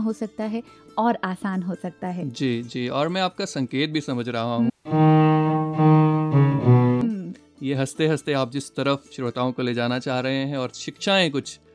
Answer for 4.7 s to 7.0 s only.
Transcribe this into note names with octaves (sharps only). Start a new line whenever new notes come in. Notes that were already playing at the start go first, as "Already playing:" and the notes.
D#3
D#3
C#3
B2